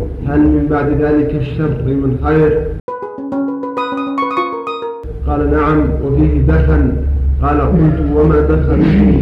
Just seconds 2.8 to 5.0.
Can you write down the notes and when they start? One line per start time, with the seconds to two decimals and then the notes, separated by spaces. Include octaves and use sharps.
2.88 B4
3.02 G#4
3.18 C#4
3.32 C#4
3.48 B4
3.63 B4
3.77 B4 D#6
3.92 C#4
3.97 D#6
4.07 C#4
4.18 B4 C#6
4.31 D#6
4.37 F4 C#6
4.53 A#4
4.67 A#4 D#6
4.82 A#4